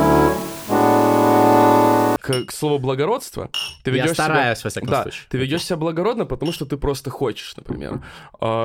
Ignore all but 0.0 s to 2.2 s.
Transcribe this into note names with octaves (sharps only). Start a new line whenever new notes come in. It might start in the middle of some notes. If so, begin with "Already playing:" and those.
Already playing: D2 D3 F#3 C#4 E4
A2 G#3 B3 D4 F#4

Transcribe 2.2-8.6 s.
К, к слову благородства, ты Я ведешь себя... стараюсь, во всяком Да, случае. ты ведешь себя благородно, потому что ты просто хочешь, например.